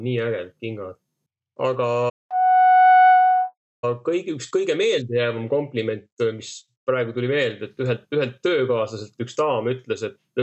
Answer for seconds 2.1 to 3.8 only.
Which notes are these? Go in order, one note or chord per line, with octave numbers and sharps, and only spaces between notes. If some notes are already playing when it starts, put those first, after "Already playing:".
F#5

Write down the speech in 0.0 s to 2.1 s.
nii ägedad kingad. aga